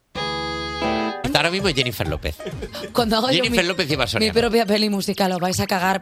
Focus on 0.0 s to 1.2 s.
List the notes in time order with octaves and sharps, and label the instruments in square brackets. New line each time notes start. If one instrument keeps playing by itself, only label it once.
[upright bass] D2 [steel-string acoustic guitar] E3 [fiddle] G#4
[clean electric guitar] A3 E4 [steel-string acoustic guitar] B3 G4 D5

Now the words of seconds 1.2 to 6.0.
está ahora mismo Jennifer López. Cuando hago yo Jennifer mi, López y mi propia peli musical, os vais a cagar